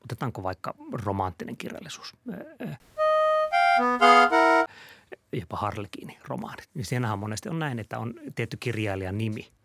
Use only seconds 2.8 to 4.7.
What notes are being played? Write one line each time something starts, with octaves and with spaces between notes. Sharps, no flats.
D#5
F5 G5
B3
B3 G#4 F5 F#5 C6 F6
E4 A#4 F#5